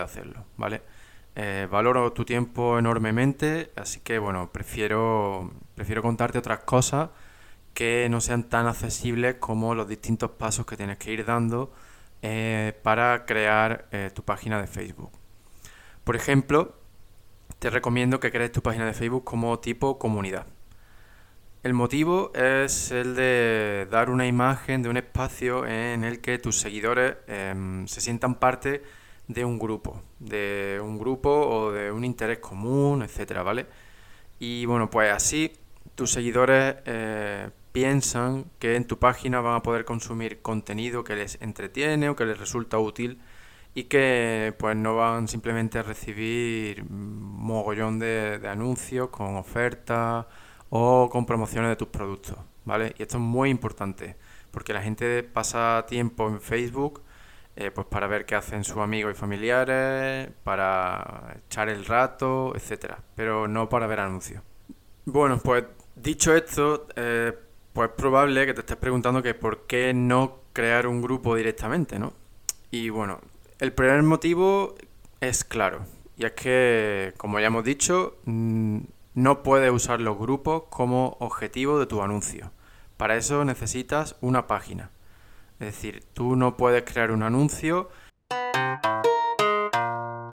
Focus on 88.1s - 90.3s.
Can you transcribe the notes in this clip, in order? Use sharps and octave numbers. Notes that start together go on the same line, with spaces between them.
B3
C3
A2
A#4
G#3
A#2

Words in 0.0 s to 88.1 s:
hacerlo, ¿vale? Eh, valoro tu tiempo enormemente, así que bueno, prefiero, prefiero contarte otras cosas que no sean tan accesibles como los distintos pasos que tienes que ir dando para crear tu página de Facebook. Por ejemplo, te recomiendo que crees tu página de Facebook como tipo comunidad. El motivo es el de dar una imagen de un espacio en el que tus seguidores em, se sientan parte de un grupo, de un grupo o de un interés común, etcétera, ¿vale? Y bueno, pues así tus seguidores eh, piensan que en tu página van a poder consumir contenido que les entretiene o que les resulta útil y que pues no van simplemente a recibir mogollón de, anuncios con ofertas o con promociones de tus productos, ¿vale? Y esto es muy importante porque la gente pasa tiempo en Facebook eh, pues para ver qué hacen sus amigos y familiares, para echar el rato, etcétera, pero no para ver anuncios. Bueno, pues dicho esto, eh, pues es probable que te estés preguntando que por qué no crear un grupo directamente, ¿no? Y bueno, el primer motivo es claro, y es que, como ya hemos dicho, no puedes usar los grupos como objetivo de tu anuncio. Para eso necesitas una página. Es decir, tú no puedes crear un anuncio